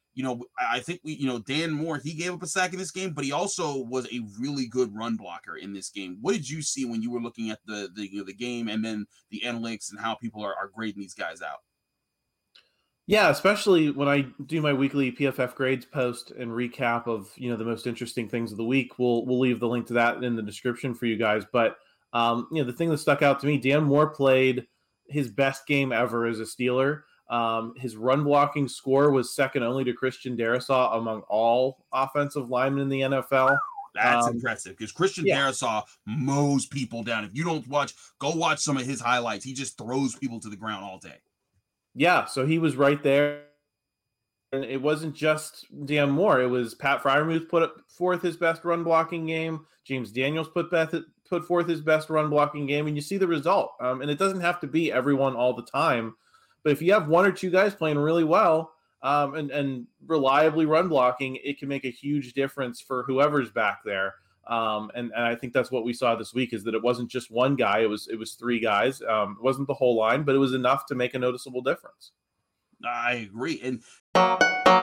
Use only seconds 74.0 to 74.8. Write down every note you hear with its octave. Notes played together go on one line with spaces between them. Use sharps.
F#3 A#3
F#5
F#3 A#3